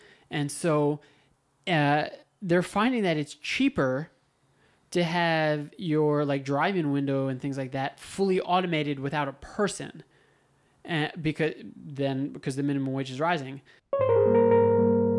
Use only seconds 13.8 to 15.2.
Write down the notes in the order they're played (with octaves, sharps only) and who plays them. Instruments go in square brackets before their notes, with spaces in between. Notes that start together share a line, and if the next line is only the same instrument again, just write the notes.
[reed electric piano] C#5
G#2 C5
A#4
G#4
G3 A#3
A#4
G#2 A#4
G3 A#3